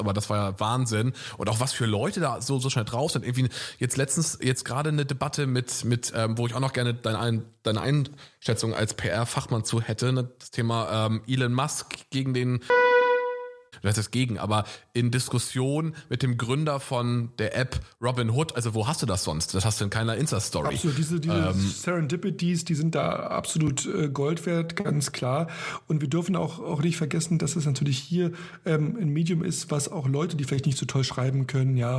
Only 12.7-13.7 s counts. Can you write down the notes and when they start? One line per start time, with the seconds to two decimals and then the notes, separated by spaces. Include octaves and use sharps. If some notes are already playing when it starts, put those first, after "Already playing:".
Already playing: B4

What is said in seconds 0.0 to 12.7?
aber das war ja Wahnsinn und auch was für Leute da so so schnell drauf sind. Irgendwie jetzt letztens jetzt gerade eine Debatte mit mit ähm, wo ich auch noch gerne deine deine Einschätzung als PR-Fachmann zu hätte, ne, das Thema ähm, Elon Musk gegen den,